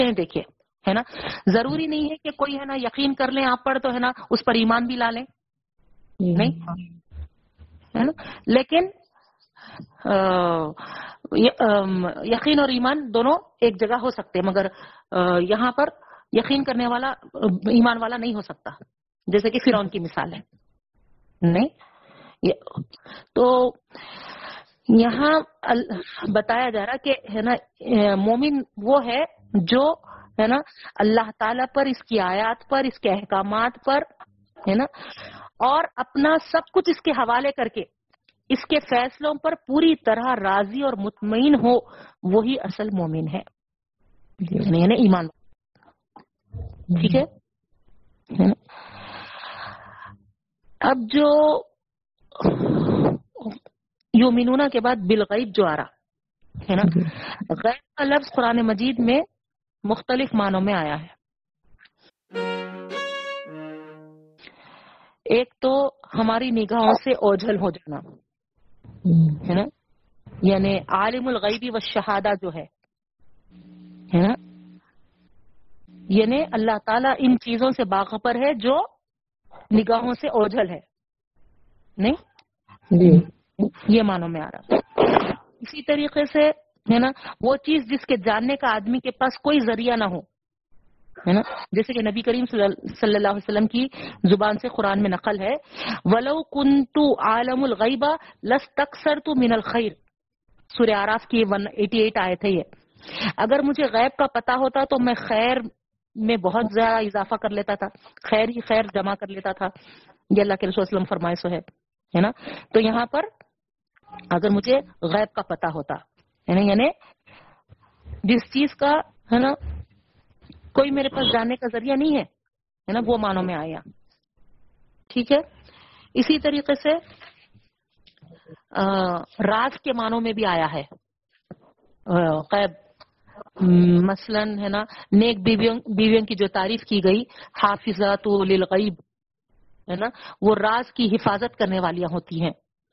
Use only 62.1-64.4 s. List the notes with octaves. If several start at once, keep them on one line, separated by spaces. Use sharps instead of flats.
F#3 C#4 A#4
C#5
D#3